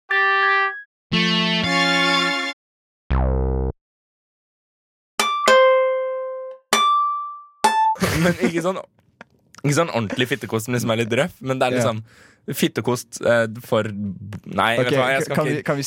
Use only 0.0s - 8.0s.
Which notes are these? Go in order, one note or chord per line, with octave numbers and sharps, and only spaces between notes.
G4 A6
G#6
F3 A3
C#4 F4 F5 C#6 F6 A6
C2
D6
C5
D6
A5